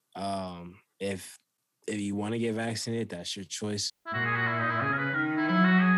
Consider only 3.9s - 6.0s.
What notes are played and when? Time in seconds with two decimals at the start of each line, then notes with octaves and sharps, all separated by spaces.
4.07 E4
4.14 A#2 F#4
4.25 G#4
4.36 F#4
4.47 E4
4.59 D#4
4.70 E4
4.81 C#3 G#4
4.92 A#4
4.98 B4
5.14 D#3 A#4
5.37 E4
5.48 F#3 E4
5.65 F#4
5.81 G#4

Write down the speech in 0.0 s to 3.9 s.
Um, if if you want to get vaccinated, that's your choice.